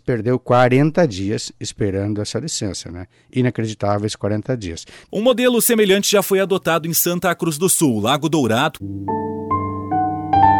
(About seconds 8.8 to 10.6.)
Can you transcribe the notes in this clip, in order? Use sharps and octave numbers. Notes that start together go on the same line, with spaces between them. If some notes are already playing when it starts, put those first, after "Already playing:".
Already playing: G2 D#3
A3 A5
G2 C6
D#3 F#5
G2 G5
A5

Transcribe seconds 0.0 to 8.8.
perdeu 40 dias esperando essa licença, né? Inacreditáveis 40 dias. Um modelo semelhante já foi adotado em Santa Cruz do Sul. Lago Dourado,